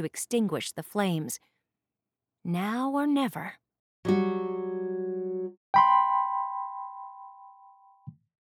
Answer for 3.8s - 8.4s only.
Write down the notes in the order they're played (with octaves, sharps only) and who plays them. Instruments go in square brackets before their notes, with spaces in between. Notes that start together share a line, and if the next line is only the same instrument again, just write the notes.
[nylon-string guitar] F#3 G3 F#4
[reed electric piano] G5 B5 C6